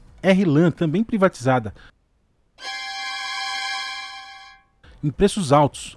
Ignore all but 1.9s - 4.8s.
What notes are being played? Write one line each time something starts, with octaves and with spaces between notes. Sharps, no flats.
G5 C6 C#6 G6 G#6